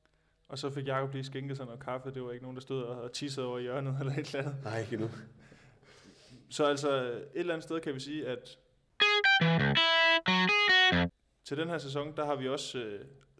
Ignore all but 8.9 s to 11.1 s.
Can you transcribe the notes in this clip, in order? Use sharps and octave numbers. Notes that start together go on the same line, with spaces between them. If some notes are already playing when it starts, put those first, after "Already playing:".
G#4
G5
E3
C#2
E4
F#3
G#4
F#4
F2